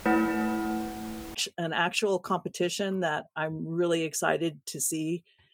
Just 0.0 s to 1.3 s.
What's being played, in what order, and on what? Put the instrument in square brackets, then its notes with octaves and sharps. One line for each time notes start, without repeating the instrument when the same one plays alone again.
[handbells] A3 E4 B4 F#5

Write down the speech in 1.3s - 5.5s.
an actual competition that I'm really excited to see